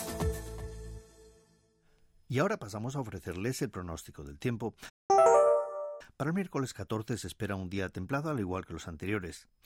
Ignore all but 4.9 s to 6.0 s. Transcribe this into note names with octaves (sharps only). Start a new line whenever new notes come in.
G4
E5
A#4
D5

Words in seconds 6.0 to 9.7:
Para el miércoles 14 se espera un día templado al igual que los anteriores.